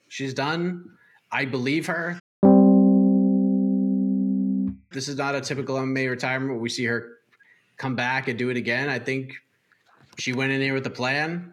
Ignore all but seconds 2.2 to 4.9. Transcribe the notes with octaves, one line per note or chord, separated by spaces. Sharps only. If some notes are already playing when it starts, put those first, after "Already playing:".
G3 C4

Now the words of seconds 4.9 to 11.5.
This is not a typical MMA retirement where we see her come back and do it again. I think she went in here with a plan.